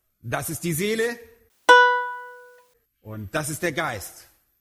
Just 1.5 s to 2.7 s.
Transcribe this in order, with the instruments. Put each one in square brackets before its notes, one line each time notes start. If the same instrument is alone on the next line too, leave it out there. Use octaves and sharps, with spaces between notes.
[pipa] B4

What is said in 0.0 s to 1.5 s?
das ist die Seele,